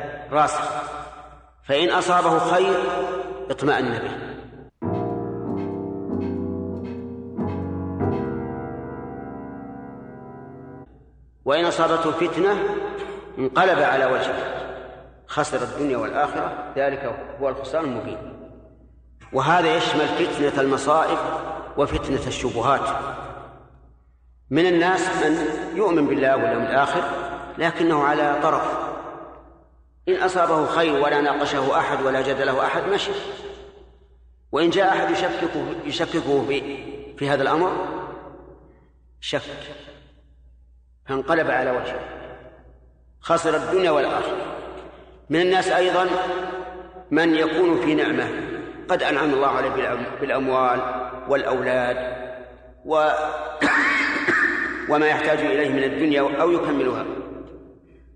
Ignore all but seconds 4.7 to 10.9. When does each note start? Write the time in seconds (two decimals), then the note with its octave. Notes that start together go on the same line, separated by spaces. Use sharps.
4.82 A#1 A#2 G3 A#3 E4
5.45 G2 E3 G3 A#3
6.09 F#2 E3 G3 B3
6.72 B2 G3 A#3
7.36 F#2 C#3 E3 A#3 E4
8.00 C#2 B2 A#3 E4 G4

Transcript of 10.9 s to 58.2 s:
وإن أصابته فتنة انقلب على وجهه. خسر الدنيا والآخرة ذلك هو الخسران المبين. وهذا يشمل فتنة المصائب وفتنة الشبهات. من الناس من يؤمن بالله واليوم الآخر لكنه على طرف. إن أصابه خير ولا ناقشه أحد ولا جدله أحد مشي. وإن جاء أحد يشككه يشككه في في هذا الأمر شك. فانقلب على وجهه. خسر الدنيا والآخرة. من الناس أيضا من يكون في نعمة. قد أنعم الله عليه بالأموال والأولاد و وما يحتاج إليه من الدنيا أو يكملها.